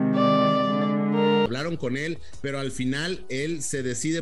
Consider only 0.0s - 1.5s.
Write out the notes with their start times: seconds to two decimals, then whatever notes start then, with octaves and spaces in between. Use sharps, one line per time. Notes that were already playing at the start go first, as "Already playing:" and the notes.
Already playing: C3 D#3 G#3
0.14 D5
0.65 D3 G#3
1.14 A#4